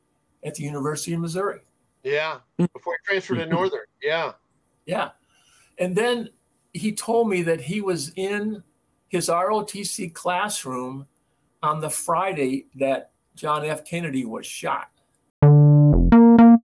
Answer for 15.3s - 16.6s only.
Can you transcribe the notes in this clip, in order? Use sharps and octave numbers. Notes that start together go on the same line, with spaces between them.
D3
F1
A#3
A#3